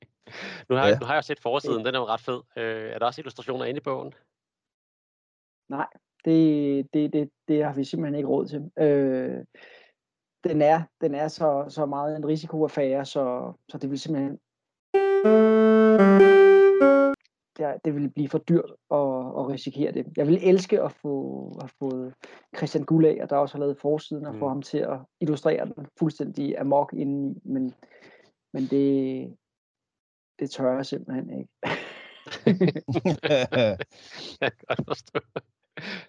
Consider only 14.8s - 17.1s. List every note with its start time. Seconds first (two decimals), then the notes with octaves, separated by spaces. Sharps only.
14.95 G4
15.25 A3
15.98 G3
16.19 G4
16.81 C#4